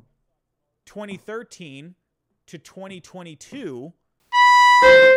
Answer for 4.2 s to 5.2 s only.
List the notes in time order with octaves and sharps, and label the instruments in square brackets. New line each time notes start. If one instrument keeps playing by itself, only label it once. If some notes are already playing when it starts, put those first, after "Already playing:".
[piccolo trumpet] B5
[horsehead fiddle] C5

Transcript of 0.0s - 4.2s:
2013 to 2022,